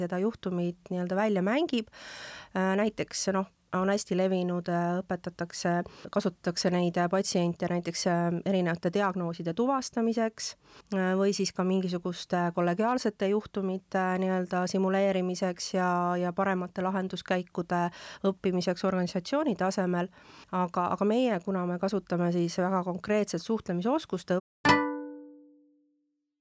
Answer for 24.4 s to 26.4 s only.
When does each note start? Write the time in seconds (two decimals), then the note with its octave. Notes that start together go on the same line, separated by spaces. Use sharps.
24.65 D4 B4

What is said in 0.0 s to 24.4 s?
seda juhtumit nii-öelda välja mängib. Äh, näiteks noh, on hästi levinud, äh, õpetatakse, kasutatakse neid patsiente näiteks äh, erinevate diagnooside tuvastamiseks või siis ka mingisuguste kollegiaalsete juhtumite nii-öelda simuleerimiseks ja, ja paremate lahenduskäikude õppimiseks organisatsiooni tasemel. aga, aga meie, kuna me kasutame siis väga konkreetset suhtlemisoskuste